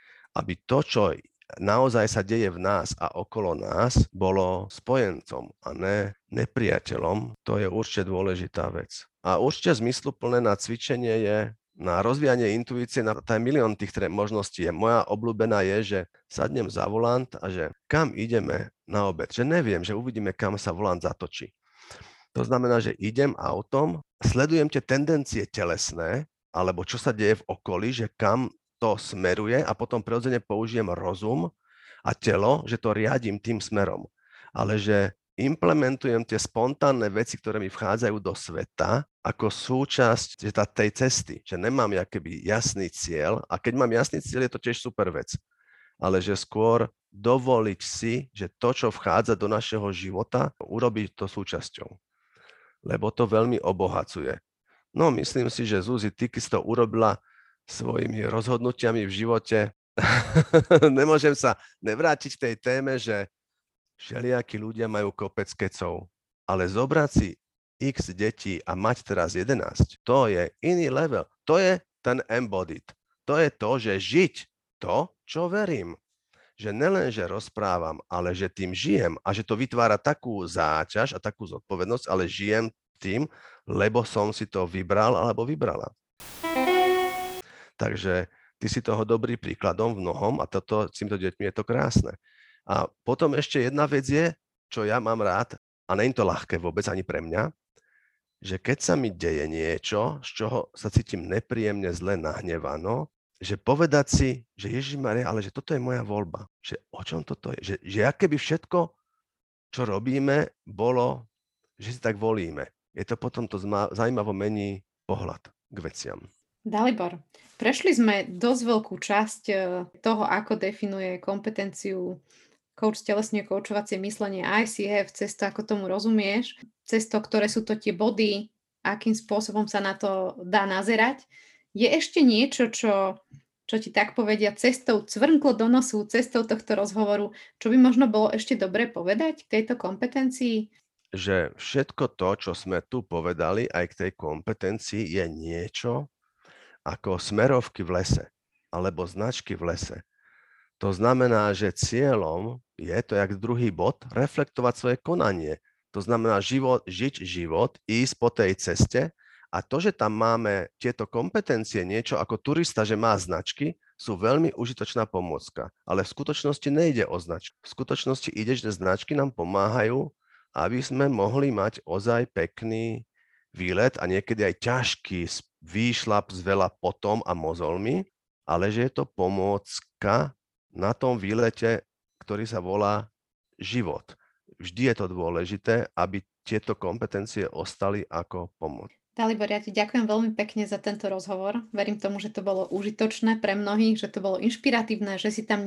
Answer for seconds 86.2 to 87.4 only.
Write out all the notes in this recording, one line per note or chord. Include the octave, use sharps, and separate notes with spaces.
E4
C4
F#4